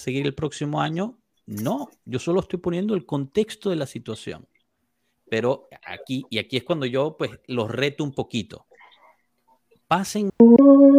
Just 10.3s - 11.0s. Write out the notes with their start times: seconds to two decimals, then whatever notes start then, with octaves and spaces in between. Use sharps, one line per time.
10.40 A#3
10.58 C#4